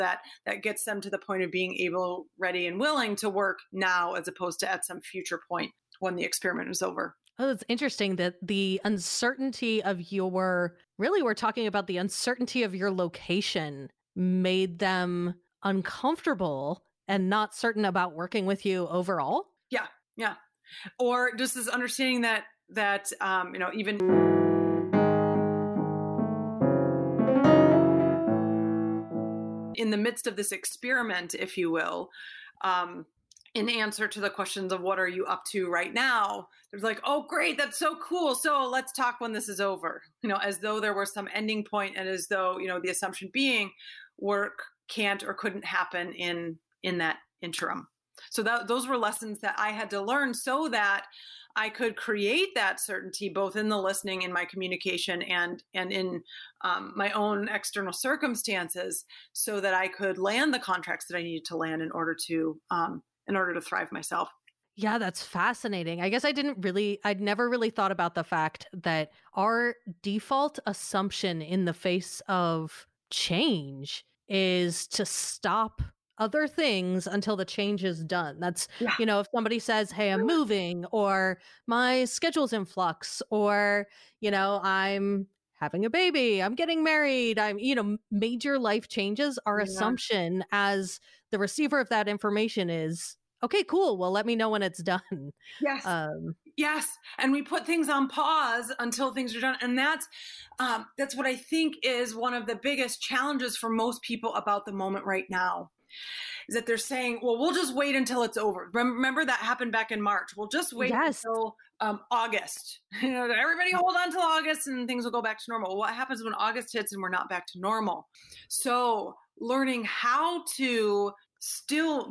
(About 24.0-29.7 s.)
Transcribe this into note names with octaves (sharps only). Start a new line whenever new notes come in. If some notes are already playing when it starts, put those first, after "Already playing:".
Already playing: F#3
G#2 E3
G#2 D#3 G#3
G#3
G#2 D#3 G#3
A3
F#2 C#3 E3 C4
A3
C4
C#4
F#2 C#3 E3 D#4
E4
E4
A2 E3
A2 E3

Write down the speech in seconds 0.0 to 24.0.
that that gets them to the point of being able, ready, and willing to work now as opposed to at some future point when the experiment is over. Oh, it's interesting that the uncertainty of your really, we're talking about the uncertainty of your location made them uncomfortable and not certain about working with you overall. Yeah, yeah. Or just this understanding that that um, you know even